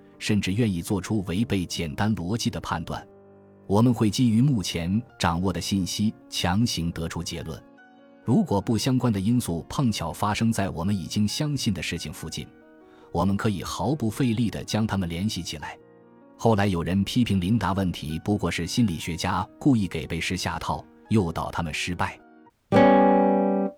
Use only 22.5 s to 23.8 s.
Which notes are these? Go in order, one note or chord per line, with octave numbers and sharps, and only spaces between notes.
G3 B3 C#4